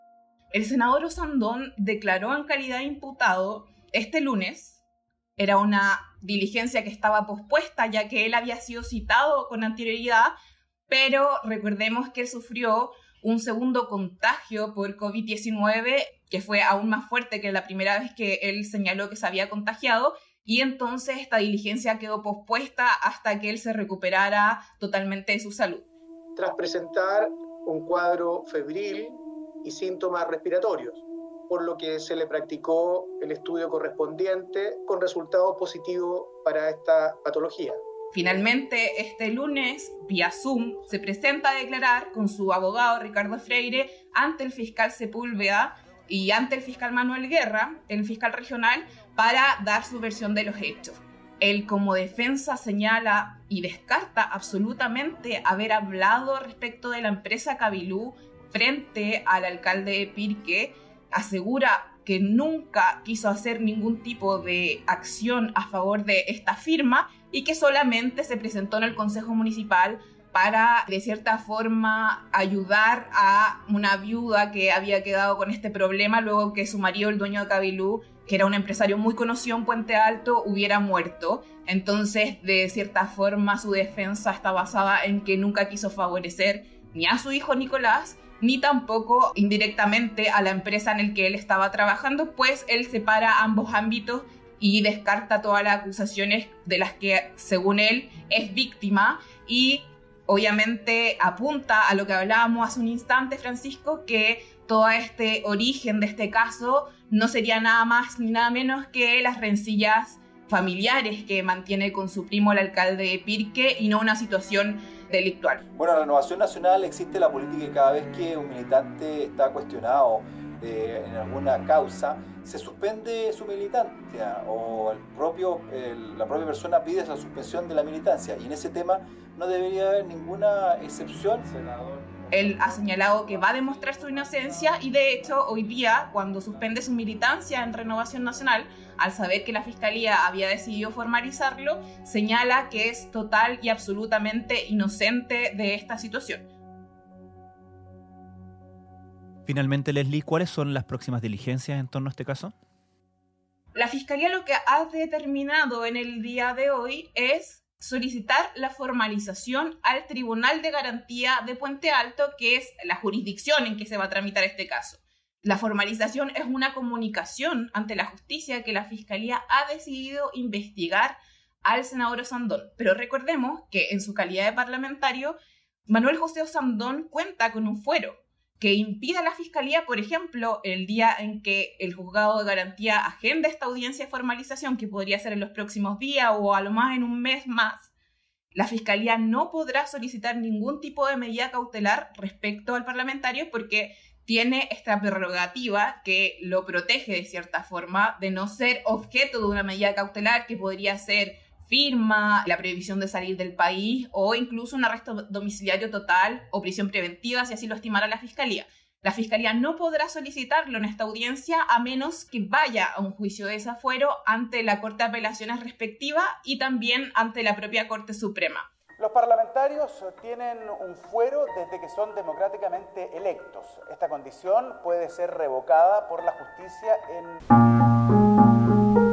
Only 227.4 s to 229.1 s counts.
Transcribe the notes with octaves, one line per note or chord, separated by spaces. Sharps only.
A#2
A#2
G#3
A#2
G#3
A#4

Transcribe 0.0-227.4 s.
El senador Osandón declaró en calidad de imputado este lunes. Era una diligencia que estaba pospuesta ya que él había sido citado con anterioridad, pero recordemos que sufrió un segundo contagio por COVID-19 que fue aún más fuerte que la primera vez que él señaló que se había contagiado y entonces esta diligencia quedó pospuesta hasta que él se recuperara totalmente de su salud. Tras presentar un cuadro febril y síntomas respiratorios, por lo que se le practicó el estudio correspondiente con resultado positivo para esta patología. Finalmente, este lunes, vía Zoom, se presenta a declarar con su abogado Ricardo Freire ante el fiscal Sepúlveda y ante el fiscal Manuel Guerra, el fiscal regional, para dar su versión de los hechos. Él como defensa señala y descarta absolutamente haber hablado respecto de la empresa Cabilú frente al alcalde de Pirque, asegura que nunca quiso hacer ningún tipo de acción a favor de esta firma y que solamente se presentó en el Consejo Municipal para, de cierta forma, ayudar a una viuda que había quedado con este problema luego que su marido, el dueño de Cabilú, que era un empresario muy conocido en Puente Alto, hubiera muerto. Entonces, de cierta forma, su defensa está basada en que nunca quiso favorecer ni a su hijo Nicolás, ni tampoco indirectamente a la empresa en la que él estaba trabajando, pues él separa ambos ámbitos y descarta todas las acusaciones de las que, según él, es víctima y obviamente apunta a lo que hablábamos hace un instante, Francisco, que todo este origen de este caso no sería nada más ni nada menos que las rencillas familiares que mantiene con su primo el alcalde de Pirque y no una situación delictual. Bueno, en la Renovación Nacional existe la política que cada vez que un militante está cuestionado en alguna causa, se suspende su militancia o el propio, la propia persona pide la suspensión de la militancia. Y en ese tema no debería haber ninguna excepción. Senador. Él ha señalado que va a demostrar su inocencia y de hecho hoy día, cuando suspende su militancia en Renovación Nacional, al saber que la Fiscalía había decidido formalizarlo, señala que es total y absolutamente inocente de esta situación. Finalmente, Leslie, ¿cuáles son las próximas diligencias en torno a este caso? La Fiscalía lo que ha determinado en el día de hoy es solicitar la formalización al Tribunal de Garantía de Puente Alto, que es la jurisdicción en que se va a tramitar este caso. La formalización es una comunicación ante la justicia que la Fiscalía ha decidido investigar al senador Osandón. Pero recordemos que en su calidad de parlamentario, Manuel José Osandón cuenta con un fuero, que impida a la Fiscalía, por ejemplo, el día en que el juzgado de garantía agenda esta audiencia de formalización, que podría ser en los próximos días o a lo más en un mes más, la Fiscalía no podrá solicitar ningún tipo de medida cautelar respecto al parlamentario porque tiene esta prerrogativa que lo protege de cierta forma de no ser objeto de una medida cautelar que podría ser firma, la prohibición de salir del país o incluso un arresto domiciliario total o prisión preventiva si así lo estimara la Fiscalía. La Fiscalía no podrá solicitarlo en esta audiencia a menos que vaya a un juicio de desafuero ante la Corte de Apelaciones respectiva y también ante la propia Corte Suprema. Los parlamentarios tienen un fuero desde que son democráticamente electos. Esta condición puede ser revocada por la justicia en